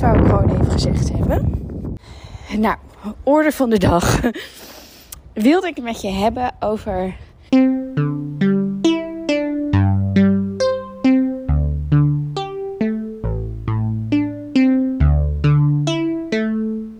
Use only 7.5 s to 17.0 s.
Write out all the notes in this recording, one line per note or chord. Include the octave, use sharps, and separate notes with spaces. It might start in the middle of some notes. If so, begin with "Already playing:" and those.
C4
D3
G3
E4
D4
G2
G3
C5
C4
D2
D3
G4
A3
A1
A2
D4
C4
D2
D3
E4
A3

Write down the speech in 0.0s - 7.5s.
wou ik gewoon even gezegd hebben. Nou, orde van de dag. Wilde ik met je hebben over